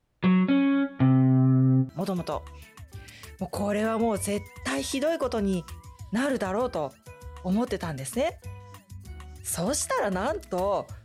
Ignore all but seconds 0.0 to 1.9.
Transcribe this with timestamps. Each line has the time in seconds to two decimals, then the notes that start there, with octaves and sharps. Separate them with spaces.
0.24 F#3
0.48 C#4
1.00 C3